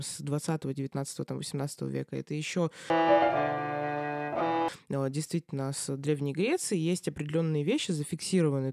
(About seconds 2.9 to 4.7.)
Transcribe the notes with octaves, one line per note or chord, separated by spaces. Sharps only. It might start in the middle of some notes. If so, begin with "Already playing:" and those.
Already playing: E3 C5
D5
F5
D3 E5
E5
E3 F5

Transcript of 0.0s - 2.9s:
с 20 19 там, 18 века, это еще